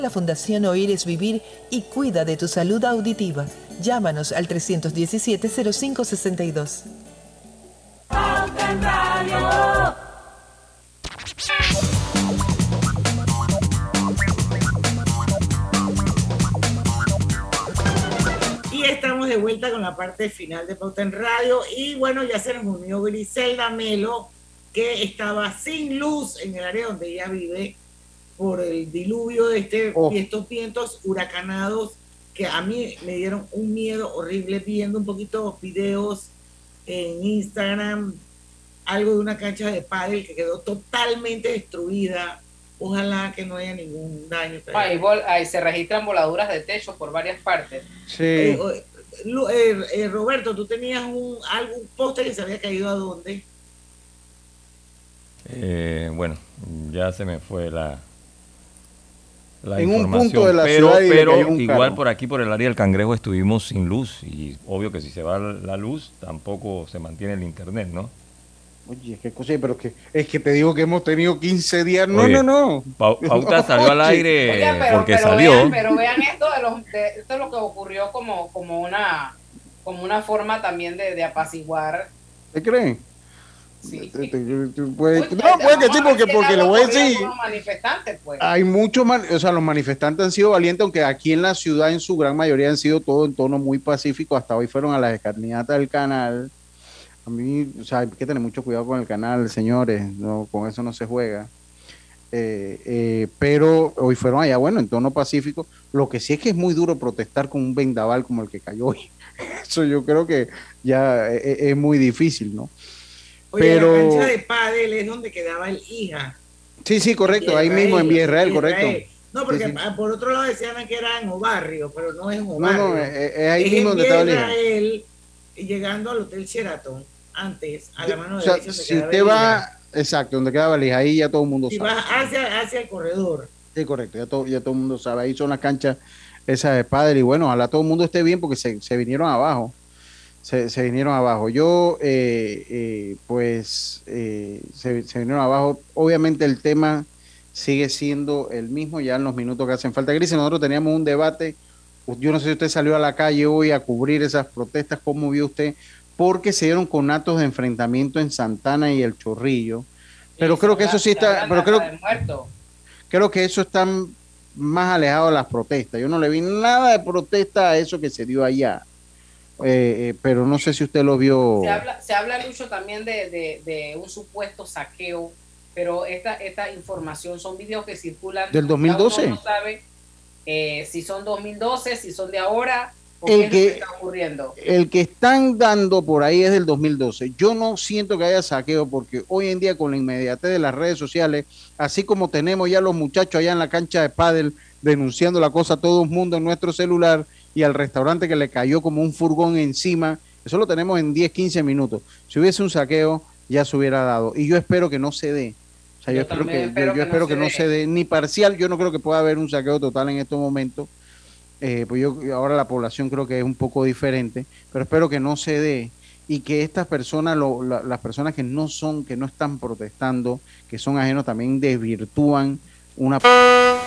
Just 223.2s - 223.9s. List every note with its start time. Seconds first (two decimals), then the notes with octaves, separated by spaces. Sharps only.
223.24 B3